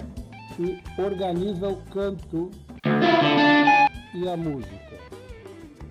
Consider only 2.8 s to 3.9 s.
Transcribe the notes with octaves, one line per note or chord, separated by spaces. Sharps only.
D2
E4 F4
D3
D4
G#5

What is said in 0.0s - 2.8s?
e organiza o canto